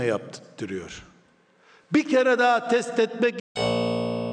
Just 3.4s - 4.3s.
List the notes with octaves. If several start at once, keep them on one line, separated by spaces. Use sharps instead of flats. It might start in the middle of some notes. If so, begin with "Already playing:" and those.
A#1 F#5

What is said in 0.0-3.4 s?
yaptırıyor. Bir kere daha test etmek